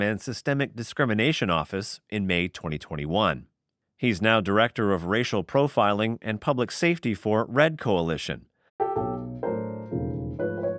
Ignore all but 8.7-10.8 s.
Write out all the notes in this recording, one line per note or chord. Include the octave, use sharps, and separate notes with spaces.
G4 A4
B1 B2 F#3 G4 A4
A2 F#3 A3 D4 A#4 C5
E1 D#2 C#3 F3 A3
G#2 F3 A3 B4 C#5
C5
B4 C#5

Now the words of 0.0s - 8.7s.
and Systemic Discrimination Office in May 2021. He's now Director of Racial Profiling and Public Safety for Red Coalition,